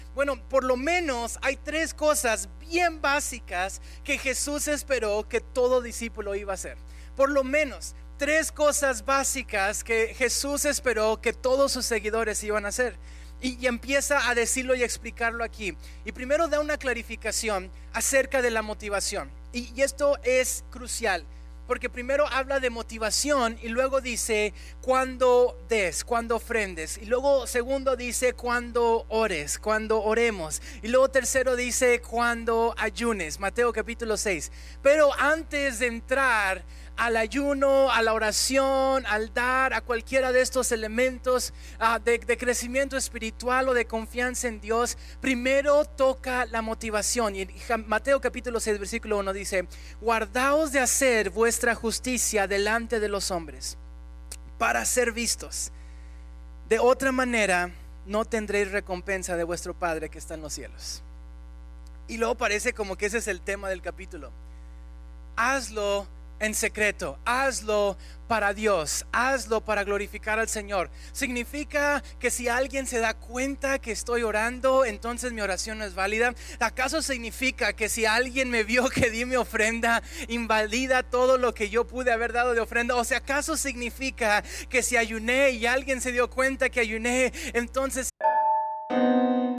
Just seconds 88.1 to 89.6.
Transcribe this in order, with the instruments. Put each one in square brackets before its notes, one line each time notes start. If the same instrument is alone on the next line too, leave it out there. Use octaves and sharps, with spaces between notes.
[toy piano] D#5 A5
[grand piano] B3 C4 D#4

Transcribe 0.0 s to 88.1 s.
Bueno, por lo menos hay tres cosas bien básicas que Jesús esperó que todo discípulo iba a hacer. Por lo menos tres cosas básicas que Jesús esperó que todos sus seguidores iban a hacer. Y, empieza a decirlo y explicarlo aquí. Y primero da una clarificación acerca de la motivación. y esto es crucial. Porque primero habla de motivación y luego dice cuando des, cuando ofrendes. Y luego segundo dice cuando ores, cuando oremos. Y luego tercero dice cuando ayunes. Mateo capítulo 6. Pero antes de entrar al ayuno, a la oración, al dar, a cualquiera de estos elementos ah, de, crecimiento espiritual o de confianza en Dios, primero toca la motivación. Y Mateo capítulo 6, versículo 1 dice, guardaos de hacer vuestra justicia delante de los hombres para ser vistos. De otra manera, no tendréis recompensa de vuestro Padre que está en los cielos. Y luego parece como que ese es el tema del capítulo. Hazlo en secreto, hazlo para Dios, hazlo para glorificar al Señor. Significa que si alguien se da cuenta que estoy orando, entonces mi oración no es válida. ¿Acaso significa que si alguien me vio que di mi ofrenda, invalida todo lo que yo pude haber dado de ofrenda? O sea, ¿acaso significa que si ayuné y alguien se dio cuenta que ayuné, entonces